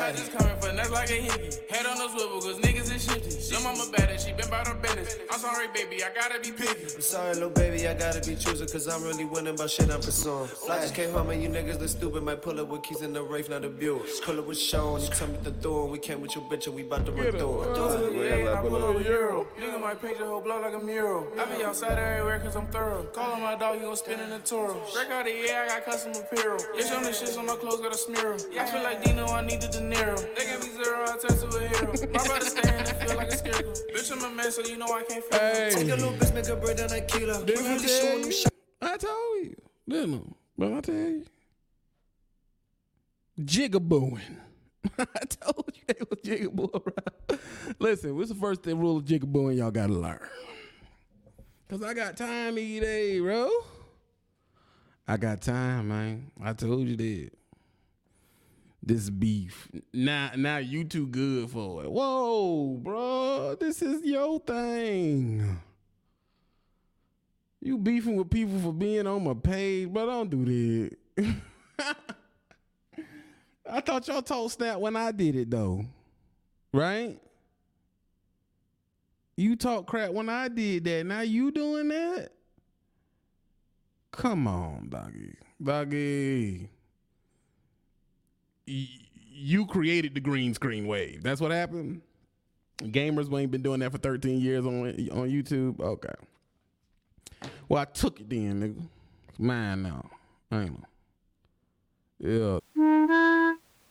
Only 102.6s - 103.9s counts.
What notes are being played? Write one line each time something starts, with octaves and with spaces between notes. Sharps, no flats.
D#4
E4